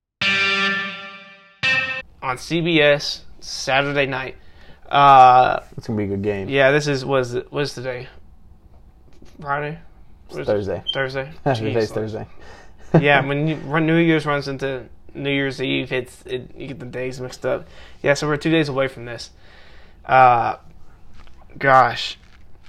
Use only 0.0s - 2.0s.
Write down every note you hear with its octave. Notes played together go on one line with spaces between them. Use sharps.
G3
C4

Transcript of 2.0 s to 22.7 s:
on CBS Saturday night. Uh, It's gonna be a good game. yeah, this is was was today. Friday. What is it? Thursday. Thursday. Today's Jeez, Thursday. yeah, when you, when New Year's runs into New Year's Eve, it's it, you get the days mixed up. Yeah, so we're two days away from this. Uh, gosh,